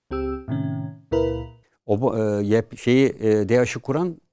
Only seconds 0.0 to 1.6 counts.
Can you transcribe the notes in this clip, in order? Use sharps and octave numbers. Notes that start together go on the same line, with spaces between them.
C#2 C4 G4 E6
A2 C3 D#3 C#4
C#2 A#2 E4 A#4 B4